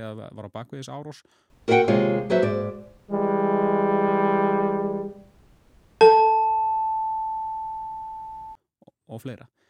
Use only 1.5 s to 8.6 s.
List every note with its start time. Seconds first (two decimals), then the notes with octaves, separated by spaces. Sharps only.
1.68 F#4 A#4 D#5 E5 F#5 G5
1.88 D#2 C3 G#3 F4 C#5 F5
2.30 F#3 F#4 B4 C5 E5
2.42 G#2 D5
3.11 E3 G3 G#3
6.01 A4 A5